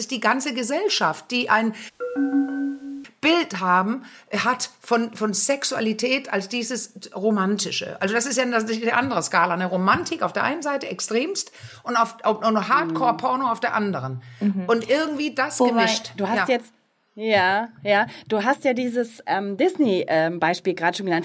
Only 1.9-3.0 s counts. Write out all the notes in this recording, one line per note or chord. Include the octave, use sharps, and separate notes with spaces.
B4
C#4
C#4
C#5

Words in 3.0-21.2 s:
Bild haben hat von von Sexualität als dieses romantische. Also das ist ja eine andere Skala, eine Romantik auf der einen Seite extremst und auf, auf, auf Hardcore-Porno auf der anderen. Mhm. Und irgendwie das Wobei, gemischt. Du hast ja. jetzt ja, ja. Du hast ja dieses ähm, Disney-Beispiel ähm, gerade schon genannt.